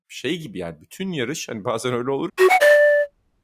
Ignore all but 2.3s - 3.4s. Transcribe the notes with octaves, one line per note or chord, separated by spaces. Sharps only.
F#4
F#5
D5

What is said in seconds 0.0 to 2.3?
şey gibi yani bütün yarış hani bazen öyle olur